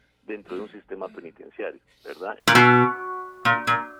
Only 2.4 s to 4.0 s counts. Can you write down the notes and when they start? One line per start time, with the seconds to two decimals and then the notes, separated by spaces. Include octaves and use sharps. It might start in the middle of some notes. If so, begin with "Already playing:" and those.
2.48 A#2
2.55 B2
3.45 A#2
3.67 A#2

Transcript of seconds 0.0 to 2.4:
dentro de un sistema penitenciario, ¿verdad?